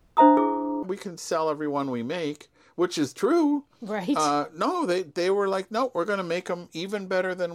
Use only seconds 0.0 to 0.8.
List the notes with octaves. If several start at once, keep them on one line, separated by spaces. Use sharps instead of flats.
D4 C5 E5 A#5 D#6
E4 G#4 D6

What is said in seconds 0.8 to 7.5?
we can sell every one we make," which is true. right. Uh, no, they they were like, "No, we're going to make them even better than